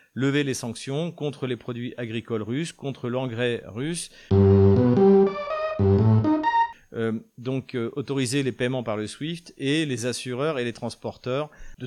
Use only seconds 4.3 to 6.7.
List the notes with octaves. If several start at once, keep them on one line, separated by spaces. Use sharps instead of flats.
G2
B2
G3
D5
D#5
G2
A2
D#4
A#5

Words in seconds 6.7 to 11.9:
euh, donc autoriser les paiements par le SWIFT et les assureurs et les transporteurs de